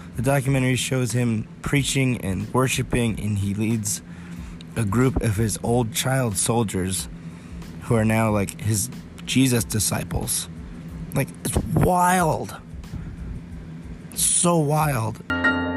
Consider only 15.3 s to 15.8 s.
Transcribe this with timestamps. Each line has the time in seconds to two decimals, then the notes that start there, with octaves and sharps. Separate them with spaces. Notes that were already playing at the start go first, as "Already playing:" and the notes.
Already playing: F2 F6 A#6
15.44 F2 F6 A#6